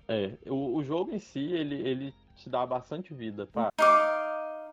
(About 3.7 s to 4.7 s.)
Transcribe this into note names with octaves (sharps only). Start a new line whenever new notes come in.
D#4 F5 D6